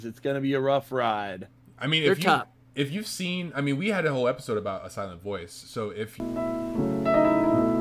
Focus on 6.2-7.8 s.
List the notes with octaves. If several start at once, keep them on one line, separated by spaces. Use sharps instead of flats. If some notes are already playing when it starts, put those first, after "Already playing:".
Already playing: B2 A3 E4 E5
E4 E5
C#3 F#3 A3
E5
D#4 D#5
E4 E5
E4 E5
B2 A3